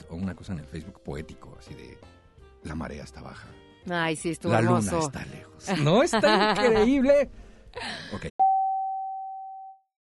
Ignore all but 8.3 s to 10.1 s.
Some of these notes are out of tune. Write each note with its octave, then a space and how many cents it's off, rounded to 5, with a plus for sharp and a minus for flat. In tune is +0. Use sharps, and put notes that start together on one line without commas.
G5 -30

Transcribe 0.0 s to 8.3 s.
o una cosa en el Facebook poético? Así de, la marea está baja, Ay, sí, estuvo la hermoso. luna está lejos. No, está increíble. Ok,